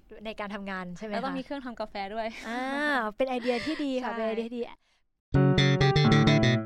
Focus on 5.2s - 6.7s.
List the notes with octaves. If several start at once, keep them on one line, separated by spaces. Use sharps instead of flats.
C#3 F#3
C#3 F#3
C#3 G4
D3
A2
D3
D3 E4
B2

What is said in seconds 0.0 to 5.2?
ในการทำงานใช่ไหมแล้วต้องคะมีเครื่องทำกาแฟด้วยอ่าเป็นไอเดียที่ดีค่ะใช่เป็นไอเดียที่ดี